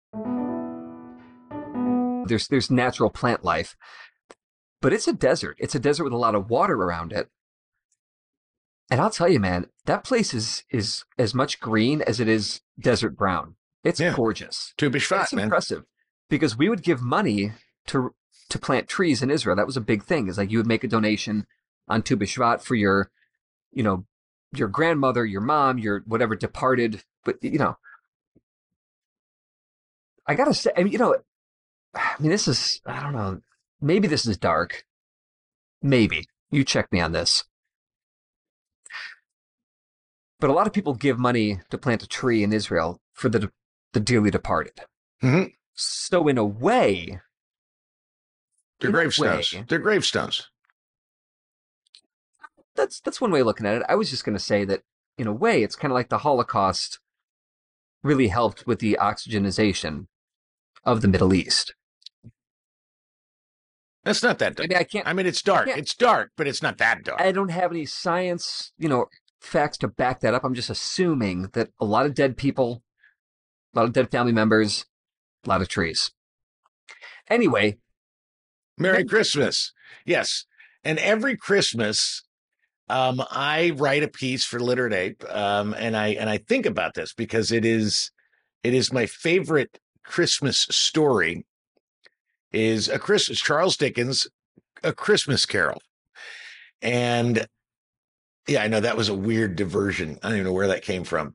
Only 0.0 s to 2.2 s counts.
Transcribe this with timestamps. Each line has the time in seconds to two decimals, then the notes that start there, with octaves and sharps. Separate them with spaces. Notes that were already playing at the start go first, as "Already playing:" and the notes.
0.13 A3
0.25 B3
0.37 D4
0.48 E4
1.51 D4
1.62 D4
1.74 B3
1.86 B3